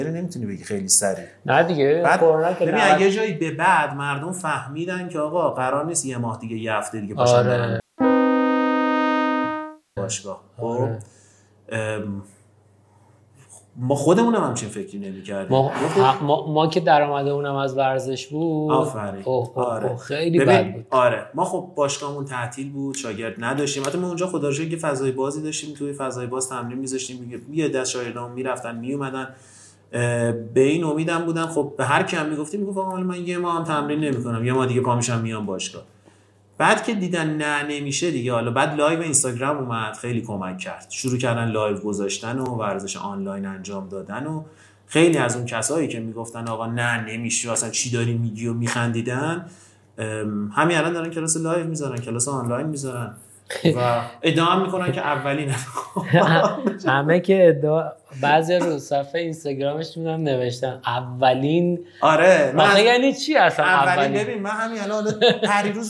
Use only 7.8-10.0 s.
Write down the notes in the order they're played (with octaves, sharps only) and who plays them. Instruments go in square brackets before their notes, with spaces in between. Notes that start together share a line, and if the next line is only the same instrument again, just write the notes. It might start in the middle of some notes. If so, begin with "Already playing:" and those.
[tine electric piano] C4 B4 [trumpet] D#4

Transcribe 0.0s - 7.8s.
ای نمی‌تونی بگی خیلی سریع. نه دیگه کرونا که ببین اگه جایی به بعد مردم فهمیدن که آقا قرار نیست یه ماه دیگه یه هفته دیگه باشن آره.